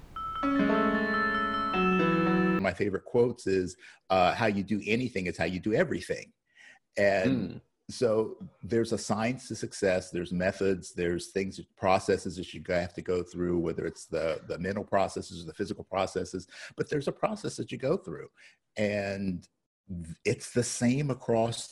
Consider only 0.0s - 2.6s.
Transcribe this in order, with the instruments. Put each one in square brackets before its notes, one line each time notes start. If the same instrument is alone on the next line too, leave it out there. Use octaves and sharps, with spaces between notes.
[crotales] E6
E6
[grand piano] C#4
[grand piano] G#3 [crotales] A6
[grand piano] A3
[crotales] E6
A6
E6
E6
E6
[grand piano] F#3 [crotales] E7
[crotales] E6
[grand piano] E3
[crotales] A6
[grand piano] F#3
[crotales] E6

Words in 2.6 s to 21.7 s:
of my favorite quotes is uh, how you do anything is how you do everything. And mm. so there's a science to success, there's methods, there's things, processes that you have to go through, whether it's the, the mental processes or the physical processes, but there's a process that you go through. And it's the same across